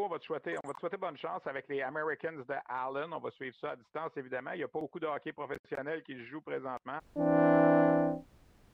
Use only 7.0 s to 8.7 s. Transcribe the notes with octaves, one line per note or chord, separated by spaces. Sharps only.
E3 C4 D4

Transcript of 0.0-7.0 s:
On va, te souhaiter, on va te souhaiter bonne chance avec les Americans de Allen. On va suivre ça à distance, évidemment. Il n'y a pas beaucoup de hockey professionnel qui joue présentement.